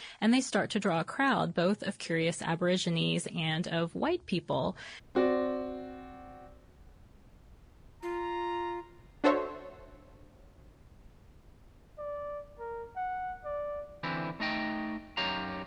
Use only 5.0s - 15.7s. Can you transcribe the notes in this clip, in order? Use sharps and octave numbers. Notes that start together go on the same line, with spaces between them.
C4 F#4 D5
F4 A#5
D4 F#4 A4 C5 C#5 E5
D5
A#4
F#5
D5
D3 E3 C4 E4
A3 D#4 D#5 G5
F#2 D#4 G4 C#5 F5 A#5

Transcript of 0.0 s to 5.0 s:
And they start to draw a crowd, both of curious Aborigines and of white people.